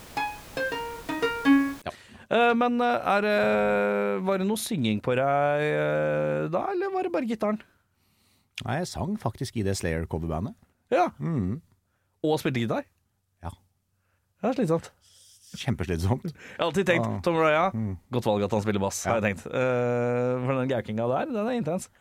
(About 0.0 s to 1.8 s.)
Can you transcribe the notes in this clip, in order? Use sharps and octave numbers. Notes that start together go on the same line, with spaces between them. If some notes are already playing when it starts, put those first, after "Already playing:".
G#5
C5
A#4
D#4
A#4
C#4